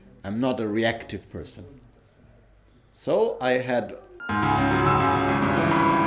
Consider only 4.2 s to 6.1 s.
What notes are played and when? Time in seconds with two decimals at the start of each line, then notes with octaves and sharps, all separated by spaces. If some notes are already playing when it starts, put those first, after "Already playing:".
Already playing: F6
4.29 G#2
4.43 C#2
4.57 C#3
4.71 F#3
4.86 C#2 E6
5.00 C#2
5.14 C#3
5.28 G#1
5.42 G2
5.56 E3
5.71 G#1 B5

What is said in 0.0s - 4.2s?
I'm not a reactive person. So I had